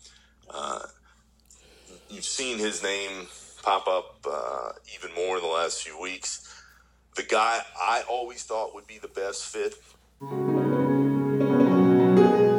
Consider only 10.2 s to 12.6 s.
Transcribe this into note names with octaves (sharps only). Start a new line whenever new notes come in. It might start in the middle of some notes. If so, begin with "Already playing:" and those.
Already playing: C#3
G#3 F#4
C#3 D#4
C#4
G#3 B3
C#4
C#3
G#3
C#3
G#3
C#4
B2 B3
C#4
F#3
F#4
B2
F#3
B2 G#4
G#3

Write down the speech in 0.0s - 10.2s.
Uh, you've seen his name pop up uh, even more in the last few weeks. The guy I always thought would be the best fit